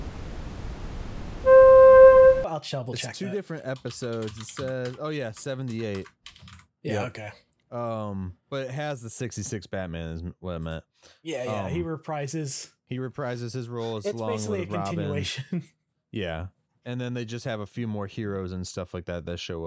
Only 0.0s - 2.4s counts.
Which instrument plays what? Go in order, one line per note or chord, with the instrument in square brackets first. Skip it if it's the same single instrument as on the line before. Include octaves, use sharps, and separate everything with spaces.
[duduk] C5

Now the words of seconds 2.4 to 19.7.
I'll double It's check two that. different episodes. It says, oh yeah, 78. Yeah. yeah. Okay. Um, but it has the 66 Batman is what I meant. Yeah. Yeah. he Um, reprises. He reprises his role roles It's basically a Robin. continuation. Yeah. And then they just have a few more heroes and stuff like that that show